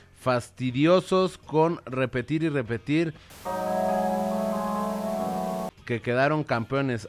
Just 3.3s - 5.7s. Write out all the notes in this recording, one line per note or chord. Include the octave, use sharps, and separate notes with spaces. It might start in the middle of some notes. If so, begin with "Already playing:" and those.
G#2 F#3 D#4
E4
G#4
E4
A3
G#3
A3
E4
F#4
F#2 E3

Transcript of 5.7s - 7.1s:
que quedaron campeones.